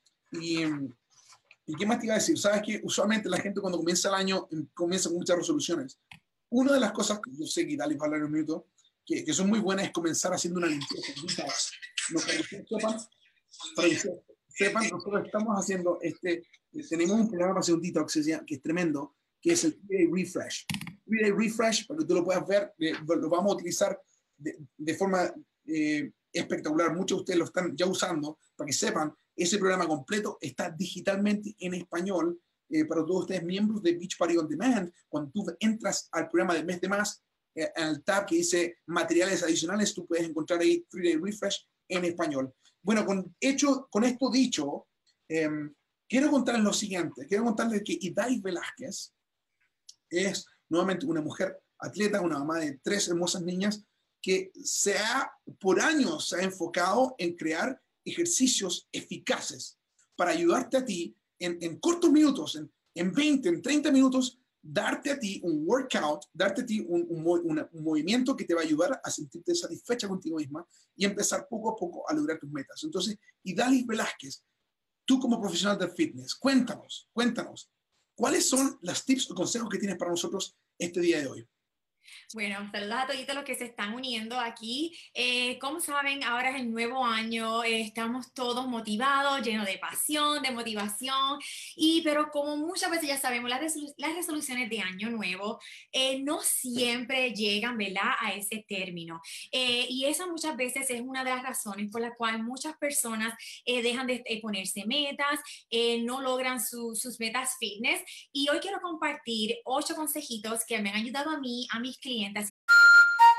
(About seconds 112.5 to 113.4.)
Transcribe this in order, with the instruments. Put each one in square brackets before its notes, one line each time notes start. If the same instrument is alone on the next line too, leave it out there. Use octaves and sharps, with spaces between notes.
[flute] F6
A#5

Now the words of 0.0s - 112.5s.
Y, ¿Y qué más te iba a decir? Sabes que usualmente la gente cuando comienza el año em, comienza con muchas resoluciones. Una de las cosas que yo sé que Dale va a hablar en un minuto, que, que, son muy buenas es comenzar haciendo una limpieza. Lo que sepan, sepan, nosotros estamos haciendo este, tenemos un programa para hacer un detox que es tremendo, que es el Day Refresh. Day Refresh, para que tú lo puedas ver, eh, lo vamos a utilizar de, de forma eh, espectacular. Muchos de ustedes lo están ya usando, para que sepan, ese programa completo está digitalmente en español eh, para todos ustedes miembros de Beach Party On Demand. Cuando tú entras al programa del mes de más, en el tab que dice materiales adicionales, tú puedes encontrar ahí Free Day Refresh en español. Bueno, con, hecho, con esto dicho, eh, quiero contarles lo siguiente. Quiero contarles que Idai Velázquez es nuevamente una mujer atleta, una mamá de tres hermosas niñas que se ha, por años, se ha enfocado en crear ejercicios eficaces para ayudarte a ti en, en cortos minutos, en, en 20, en 30 minutos, darte a ti un workout, darte a ti un, un, un, movimiento que te va a ayudar a sentirte satisfecha contigo misma y empezar poco a poco a lograr tus metas. Entonces, Idalis Velázquez, tú como profesional de fitness, cuéntanos, cuéntanos, ¿cuáles son las tips o consejos que tienes para nosotros este día de hoy? Bueno, saludos a todos los que se están uniendo aquí. Eh, como saben, ahora es el nuevo año, eh, estamos todos motivados, llenos de pasión, de motivación, y pero como muchas veces ya sabemos, las, las resoluciones de año nuevo eh, no siempre llegan, ¿verdad?, a ese término. y esa muchas veces es una de las razones por la cual muchas personas dejan de ponerse metas, no logran sus metas fitness. Y hoy quiero compartir ocho consejitos que me han ayudado a mí, a mis clientes